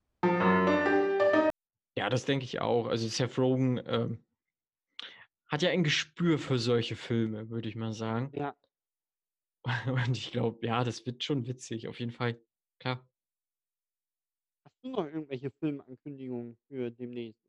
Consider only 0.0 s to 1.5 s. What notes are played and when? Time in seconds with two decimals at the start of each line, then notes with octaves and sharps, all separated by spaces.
0.23 F3
0.40 F#2
0.67 D4
0.86 G4
1.20 D5
1.33 D#4